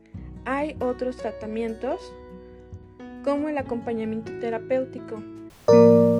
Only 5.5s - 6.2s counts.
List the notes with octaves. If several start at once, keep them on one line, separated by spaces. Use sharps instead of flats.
A2 F3 A#3 A#4 D5